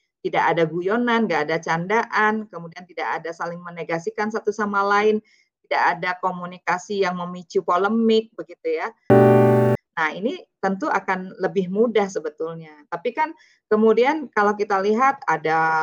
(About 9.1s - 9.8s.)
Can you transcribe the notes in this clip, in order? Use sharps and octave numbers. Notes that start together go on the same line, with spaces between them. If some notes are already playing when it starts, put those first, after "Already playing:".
Already playing: B2 A3 D4 G4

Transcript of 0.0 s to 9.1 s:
tidak ada guyonan, nggak ada candaan, kemudian tidak ada saling menegasikan satu sama lain, tidak ada komunikasi yang memicu polemik begitu ya.